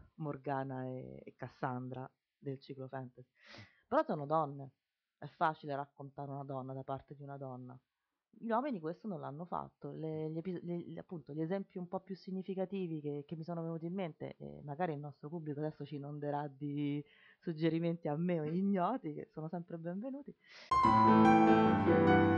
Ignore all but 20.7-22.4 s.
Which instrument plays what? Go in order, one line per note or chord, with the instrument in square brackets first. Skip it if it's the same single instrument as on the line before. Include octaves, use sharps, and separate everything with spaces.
[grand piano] C6
A2 B5
E3 A3
A2 G5
E3 A3
G2
E3 G3 B3
G2 F#5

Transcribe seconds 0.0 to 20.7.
Morgana e, e Cassandra del ciclo fantasy. Però sono donne, è facile raccontare una donna da parte di una donna. Gli uomini questo non l'hanno fatto, le, gli, epi- le, appunto gli esempi un po' più significativi che, che mi sono venuti in mente, e magari il nostro pubblico adesso ci inonderà di suggerimenti a me o ignoti, che sono sempre benvenuti,